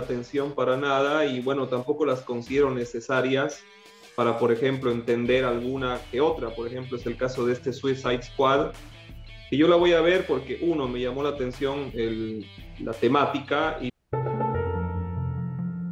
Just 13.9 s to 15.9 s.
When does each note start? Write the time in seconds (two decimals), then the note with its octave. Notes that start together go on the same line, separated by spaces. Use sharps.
14.13 C3 A4
14.26 A4
14.33 A3
14.40 A4
14.54 F2 A#4
14.75 F3
14.96 F2
15.17 C3
15.37 F3
15.59 F3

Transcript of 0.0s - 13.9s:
atención para nada y bueno, tampoco las considero necesarias para, por ejemplo, entender alguna que otra. Por ejemplo, es el caso de este Suicide Squad, y yo la voy a ver porque, uno, me llamó la atención la temática y